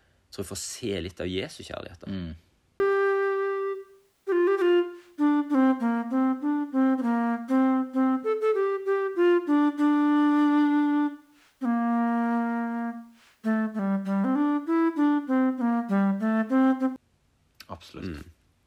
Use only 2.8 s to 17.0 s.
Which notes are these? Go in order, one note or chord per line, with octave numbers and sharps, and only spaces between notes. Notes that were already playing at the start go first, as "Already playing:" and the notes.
Already playing: G4
G4
F4
G4
G4
F4
D4
D4
C4
A#3
C4
D4
C4
C4
A#3
C4
C4
A4
A4
G4
G4
F4
D4
D4
C4
A#3
A3
A3
G3
G3
C4
D4
E4
D4
C4
C4
A#3
G3
A3
C4
C4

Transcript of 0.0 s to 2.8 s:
tror jeg får se litt av Jesu kjærlighet. da.